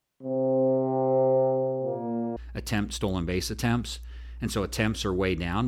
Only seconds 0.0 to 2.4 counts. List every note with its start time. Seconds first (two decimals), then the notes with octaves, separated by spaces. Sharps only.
0.21 C3 C4
1.83 A#2 A#3